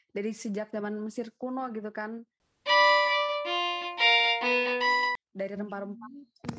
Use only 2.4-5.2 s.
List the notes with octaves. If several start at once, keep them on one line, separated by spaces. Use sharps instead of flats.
D5 B5
D5
F4
A#4 F5
B3
B5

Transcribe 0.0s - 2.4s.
dari sejak zaman Mesir kuno gitu kan.